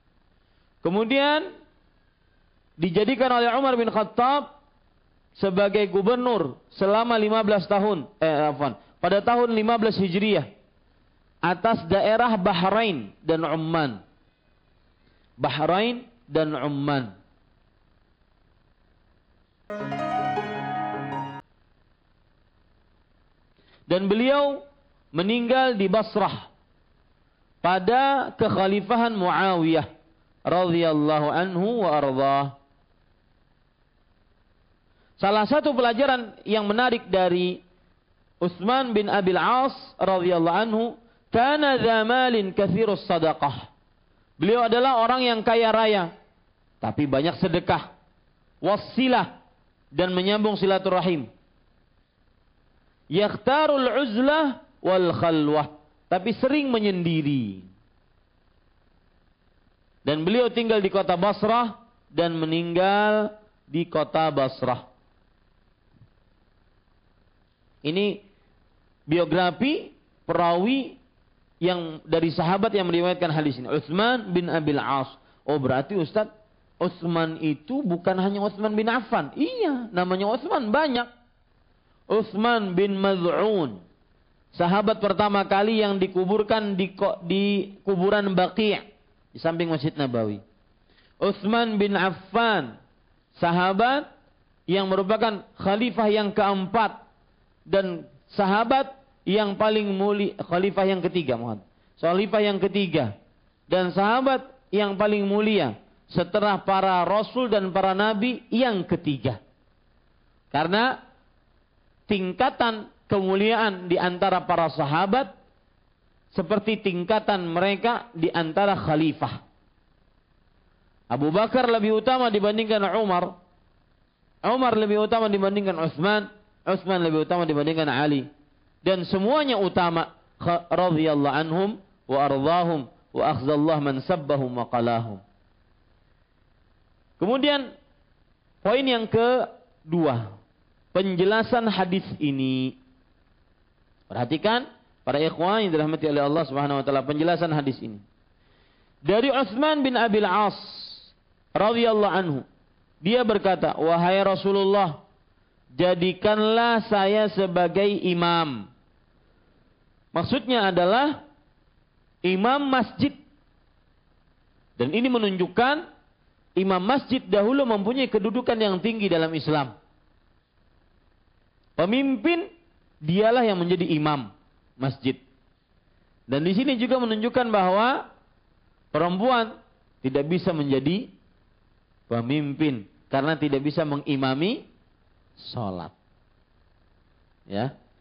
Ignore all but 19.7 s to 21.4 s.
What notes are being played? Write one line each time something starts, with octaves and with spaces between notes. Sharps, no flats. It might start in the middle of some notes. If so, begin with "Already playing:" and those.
Already playing: G#3 D#5
C#3
F5
D#4 D#5
F#5
C#3
F#5
G#3 G#5
C#3
D#4
C#3
C#3 A#5